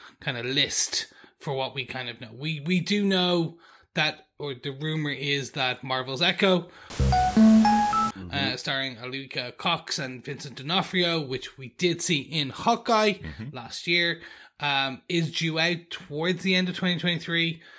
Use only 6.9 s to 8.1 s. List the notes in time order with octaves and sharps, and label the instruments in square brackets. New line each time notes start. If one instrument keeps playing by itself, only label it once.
[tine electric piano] C2
F#5
A3
G#5
E6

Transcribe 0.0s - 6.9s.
kind of list for what we kind of know. We we do know that, or the rumor is that Marvel's Echo,